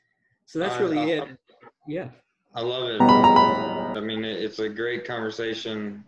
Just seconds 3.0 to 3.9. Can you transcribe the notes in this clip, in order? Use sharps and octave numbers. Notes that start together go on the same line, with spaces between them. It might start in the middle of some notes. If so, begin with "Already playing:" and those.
Already playing: B2 G3 B3 A#5
B5
A#5
B5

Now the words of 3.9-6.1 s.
I mean, it's a great conversation.